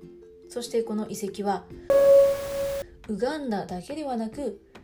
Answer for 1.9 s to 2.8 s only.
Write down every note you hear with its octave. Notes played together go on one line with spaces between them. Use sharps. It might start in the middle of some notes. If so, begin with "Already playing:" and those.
Already playing: C#5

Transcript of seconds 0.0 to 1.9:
そしてこの遺跡は